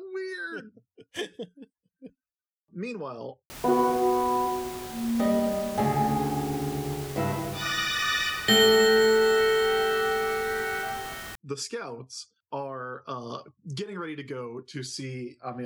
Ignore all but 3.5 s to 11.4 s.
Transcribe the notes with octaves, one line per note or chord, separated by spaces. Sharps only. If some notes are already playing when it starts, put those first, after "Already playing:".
B3 F#4
A#3
G3 D#5
D2 C#3 G#4 G#5
G2 E4
D6 D#6 F#6 A6 A#6
A3 G4 E5 F#5 A#6 G7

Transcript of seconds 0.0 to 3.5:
weird. Meanwhile,